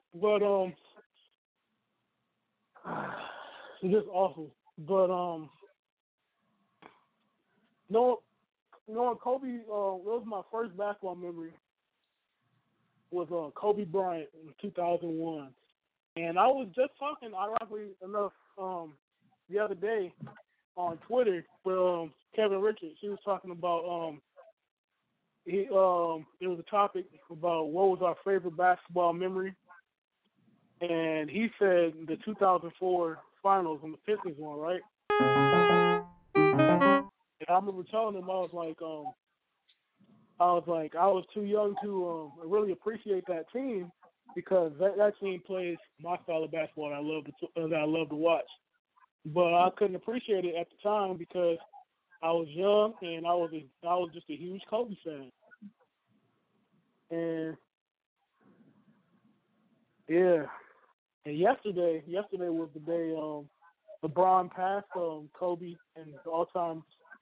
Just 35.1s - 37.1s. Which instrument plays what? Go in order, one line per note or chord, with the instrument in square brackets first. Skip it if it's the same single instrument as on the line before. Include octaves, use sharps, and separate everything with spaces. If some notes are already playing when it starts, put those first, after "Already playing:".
Already playing: [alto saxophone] G#4
[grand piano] C3
C#3
F3
F3
[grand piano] D#3 [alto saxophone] G4
[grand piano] C#3
[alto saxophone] D#4
[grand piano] F3
[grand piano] G3 [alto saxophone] C#4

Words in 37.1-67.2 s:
And I remember telling him I was like, um, I was like, I was too young to um, really appreciate that team because that, that team plays my style of basketball that I love to that I love to watch. But I couldn't appreciate it at the time because I was young and I was a, I was just a huge Kobe fan. And yeah, and yesterday, yesterday was the day um, LeBron passed um, Kobe in the all-time